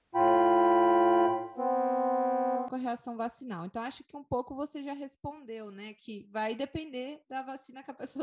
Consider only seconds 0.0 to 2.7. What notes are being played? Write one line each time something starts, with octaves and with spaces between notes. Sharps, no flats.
A2 F4 G5 B5
B3 C4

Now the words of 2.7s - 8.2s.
com a reação vacinal? Então, acho que um pouco você já respondeu, né? Que vai depender da vacina que a pessoa